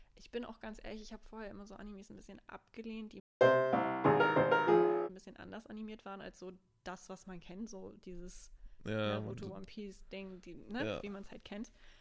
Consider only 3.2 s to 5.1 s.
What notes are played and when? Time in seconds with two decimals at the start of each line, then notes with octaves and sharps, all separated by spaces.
3.41 C3 C5
3.73 C2
4.04 G#1 G#4
4.20 A#4
4.36 G#1 C5
4.51 A#4
4.67 F3 G#4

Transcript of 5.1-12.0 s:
ein bisschen anders animiert waren als so das, was man kennt, so dieses Ja, Naruto, One Piece Ding, die, ne, Ja. wie man es halt kennt.